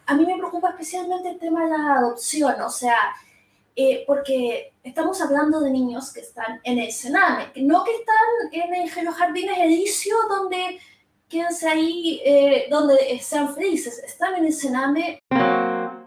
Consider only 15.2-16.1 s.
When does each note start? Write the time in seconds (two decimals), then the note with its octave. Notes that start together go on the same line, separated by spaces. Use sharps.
15.31 C4
15.35 A#3
15.40 F#3